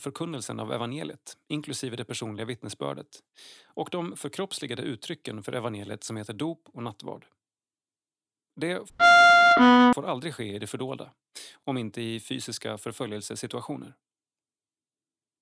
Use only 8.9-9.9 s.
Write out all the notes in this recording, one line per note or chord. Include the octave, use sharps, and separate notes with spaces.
F5
B3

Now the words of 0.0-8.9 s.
förkunnelsen av evangeliet, inklusive det personliga vittnesbördet, och de förkroppsligade uttrycken för evangeliet som heter dop och nattvard. Det